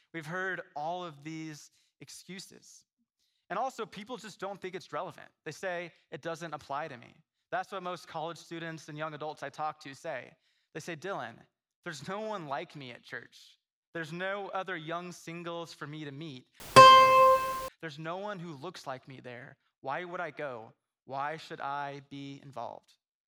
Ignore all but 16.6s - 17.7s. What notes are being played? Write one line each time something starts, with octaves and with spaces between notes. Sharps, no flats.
C5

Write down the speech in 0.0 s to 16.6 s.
We've heard all of these excuses. And also, people just don't think it's relevant. They say it doesn't apply to me. That's what most college students and young adults I talk to say. They say, Dylan, there's no one like me at church. There's no other young singles for me to meet.